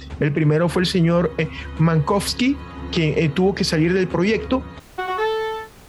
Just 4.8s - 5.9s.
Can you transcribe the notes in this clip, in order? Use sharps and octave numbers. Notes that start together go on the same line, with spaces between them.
F#4
F#4
A4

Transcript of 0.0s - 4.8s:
El primero fue el señor eh, Mankowski, que eh, tuvo que salir del proyecto